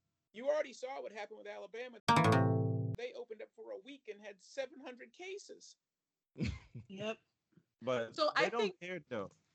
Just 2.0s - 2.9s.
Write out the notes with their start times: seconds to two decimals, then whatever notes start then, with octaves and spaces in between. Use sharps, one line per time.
2.08 A#3
2.16 E3
2.24 A2
2.32 C3